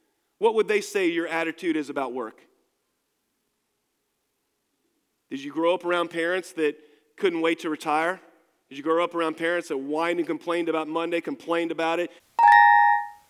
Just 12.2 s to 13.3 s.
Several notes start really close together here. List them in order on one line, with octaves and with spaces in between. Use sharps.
A#5 G#5 A6 A#6